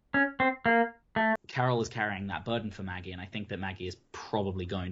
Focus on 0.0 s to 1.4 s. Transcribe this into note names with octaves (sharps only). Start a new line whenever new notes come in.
C#4
C4
A#3
A3